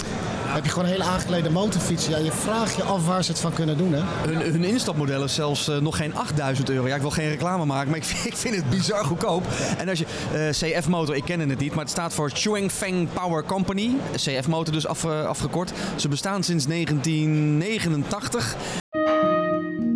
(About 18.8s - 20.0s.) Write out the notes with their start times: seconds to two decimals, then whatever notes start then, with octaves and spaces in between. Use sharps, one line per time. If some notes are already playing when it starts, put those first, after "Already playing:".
18.94 D#4 D#5
19.22 F3
19.50 D#4
19.79 A#3